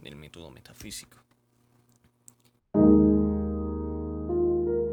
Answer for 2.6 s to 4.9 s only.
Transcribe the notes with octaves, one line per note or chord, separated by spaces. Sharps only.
D#2 D#3 G#3 D#4
F4
A#4